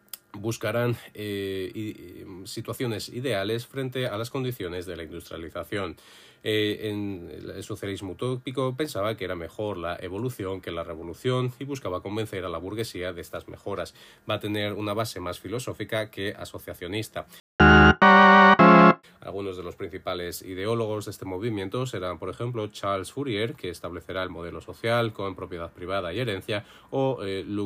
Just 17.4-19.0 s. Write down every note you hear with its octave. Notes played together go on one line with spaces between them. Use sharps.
D#2 G#3 F#4 F6
G3 C#5 D5 F#5 A#5
F3 G#3 C#4 C5 E5